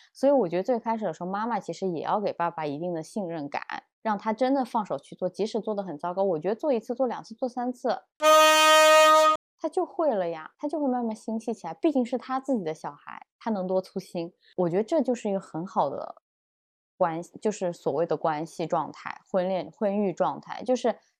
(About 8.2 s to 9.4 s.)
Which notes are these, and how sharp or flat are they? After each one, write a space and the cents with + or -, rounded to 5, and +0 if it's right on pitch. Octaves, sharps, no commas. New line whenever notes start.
D#4 +0 D#5 +0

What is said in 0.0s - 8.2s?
所以我觉得最开始的时候，妈妈其实也要给爸爸一定的信任感，让他真的放手去做，即使做的很糟糕，我觉得做一次、做两次、做三次，